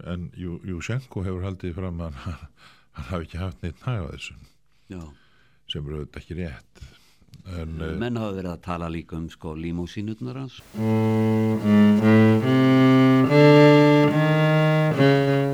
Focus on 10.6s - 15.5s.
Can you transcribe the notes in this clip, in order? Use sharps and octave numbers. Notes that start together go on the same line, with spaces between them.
A2
G#2
A2
C3
D3
D#3
C#3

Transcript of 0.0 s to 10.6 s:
En Jú- Júsenko hefur haldið fram að hann, hann hafi ekki haft neitt næg á þessu. Já, sem er auðvitað ekki rétt. En eh, menn hafa verið að tala líka um sko límúsínutnar hans.